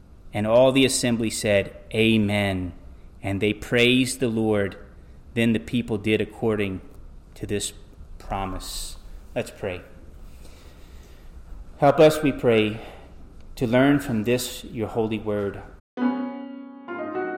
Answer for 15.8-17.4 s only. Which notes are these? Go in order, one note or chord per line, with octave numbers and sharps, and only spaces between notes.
B3
C#4
F4
D#4
F#4